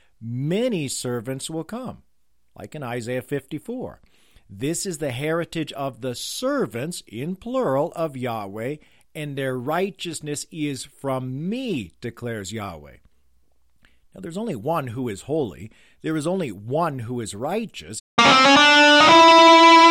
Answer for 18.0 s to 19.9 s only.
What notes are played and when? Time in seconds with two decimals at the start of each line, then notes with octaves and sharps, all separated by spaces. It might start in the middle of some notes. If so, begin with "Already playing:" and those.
18.19 A#3
18.25 C#4
18.31 C4
18.45 C#4
18.56 D4
19.00 D#4
19.09 E4